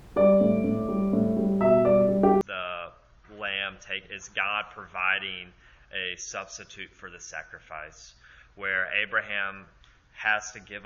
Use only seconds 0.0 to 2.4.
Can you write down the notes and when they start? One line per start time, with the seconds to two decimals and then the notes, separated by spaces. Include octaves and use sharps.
0.16 G3 D5
0.41 A2
0.64 A2
0.89 G3
1.13 A2
1.37 G3
1.61 B2 E5
1.84 G3 D5
2.09 G3
2.23 G4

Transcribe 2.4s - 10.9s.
the lamb take is God providing a substitute for the sacrifice, where Abraham has to give